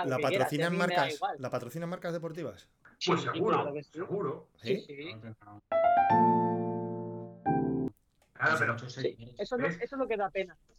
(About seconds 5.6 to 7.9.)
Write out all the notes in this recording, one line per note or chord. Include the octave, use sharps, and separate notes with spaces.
E5
F5
G5
A#2 F3 A3 A5
D2 C3 E3 G5